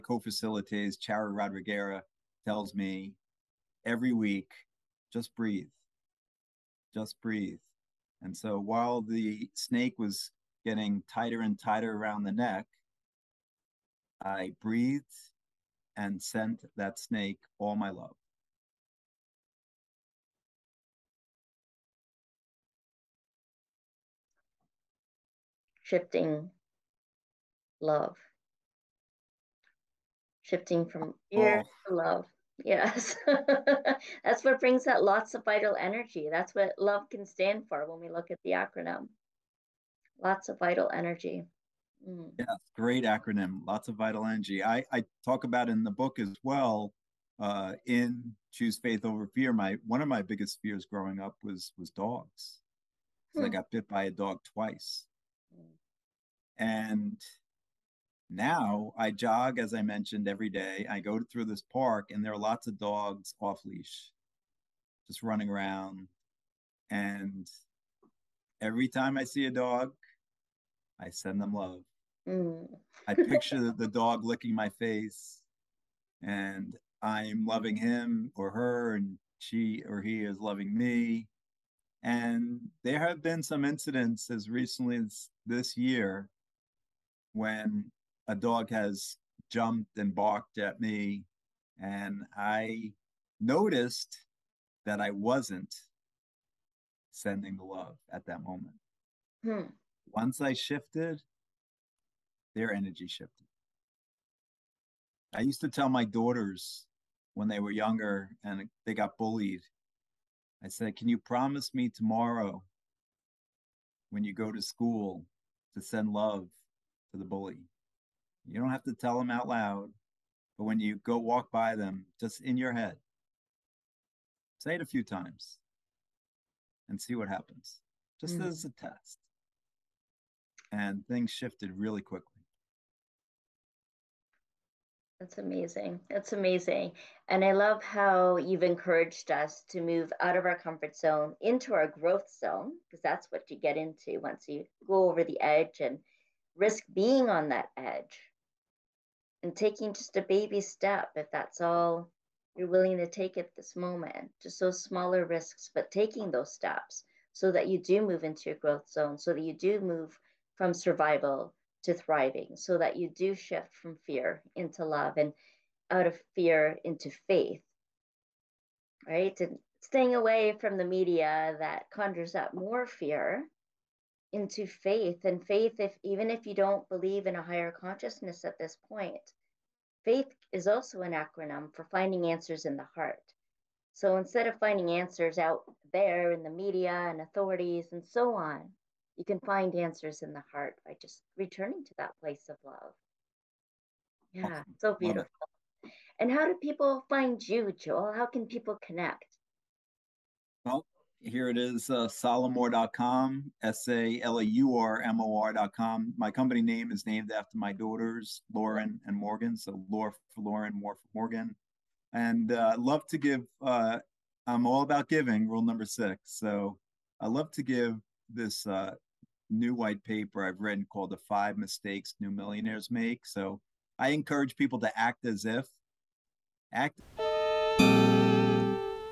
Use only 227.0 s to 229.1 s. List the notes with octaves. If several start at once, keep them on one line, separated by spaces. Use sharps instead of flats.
A4 D#5
A#1 G3 C4 G4 D#5 D6